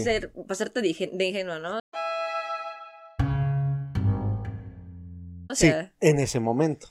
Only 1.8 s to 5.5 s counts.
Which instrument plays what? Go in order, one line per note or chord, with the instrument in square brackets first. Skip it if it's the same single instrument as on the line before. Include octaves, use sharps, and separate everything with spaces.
[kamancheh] E5 G#5
[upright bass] C#3
G#1 G2
F2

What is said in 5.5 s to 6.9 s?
O sí, en ese momento.